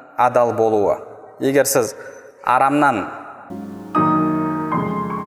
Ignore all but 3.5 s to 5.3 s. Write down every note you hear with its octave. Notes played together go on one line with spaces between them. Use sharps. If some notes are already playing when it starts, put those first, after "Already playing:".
Already playing: G#2 F#3 C#4 F4
F#2 D#3 F#3 A#3 D#4 D#6
F2 C#3 G#3 C6
C#6